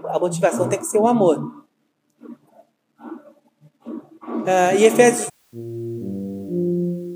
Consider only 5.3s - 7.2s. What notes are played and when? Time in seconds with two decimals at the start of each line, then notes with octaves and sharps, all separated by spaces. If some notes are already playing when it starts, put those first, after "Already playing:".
5.54 A#2
6.01 G2
6.49 F3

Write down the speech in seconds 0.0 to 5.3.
a motivação tem que ser o amor. Uh, e Efésios